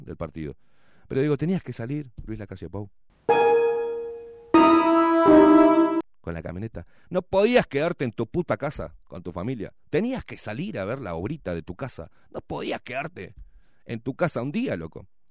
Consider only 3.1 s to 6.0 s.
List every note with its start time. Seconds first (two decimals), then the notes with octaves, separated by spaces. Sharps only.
3.29 A#4 G#5
4.54 E4 A#5 D#6
5.26 D#4 G4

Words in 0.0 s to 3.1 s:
Del partido. Pero digo, tenías que salir, Luis Lacalle Pou,